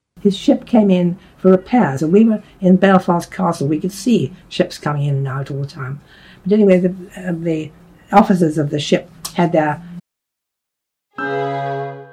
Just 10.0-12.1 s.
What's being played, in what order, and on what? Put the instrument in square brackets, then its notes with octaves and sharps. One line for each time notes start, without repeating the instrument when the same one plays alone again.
[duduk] C#3 [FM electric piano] C#4 [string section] G#4 B4 [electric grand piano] E6 G6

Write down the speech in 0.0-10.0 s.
His ship came in for repairs, and we were in Belfast Castle. We could see ships coming in and out all the time. But anyway, the, uh, the officers of the ship had their